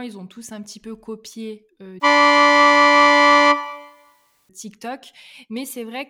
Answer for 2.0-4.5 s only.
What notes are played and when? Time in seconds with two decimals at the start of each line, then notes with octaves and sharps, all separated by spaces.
2.03 D4 B5 C6 D6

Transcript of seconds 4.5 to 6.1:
TikTok, mais c'est vrai